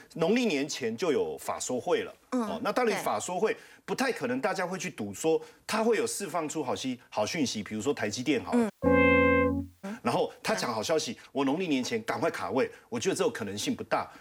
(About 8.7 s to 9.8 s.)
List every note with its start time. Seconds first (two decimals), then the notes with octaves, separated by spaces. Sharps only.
8.83 F2 A#3 C#4 B4 C5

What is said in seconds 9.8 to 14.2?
然后他讲好消息，我农历年前赶快卡位，我觉得这种可能性不大。